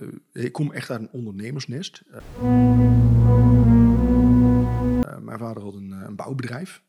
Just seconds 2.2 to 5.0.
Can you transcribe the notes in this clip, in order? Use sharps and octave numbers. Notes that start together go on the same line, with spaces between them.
B1 A#2 B3
B3
A#3
B3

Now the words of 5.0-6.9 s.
mijn vader had een, een bouwbedrijf.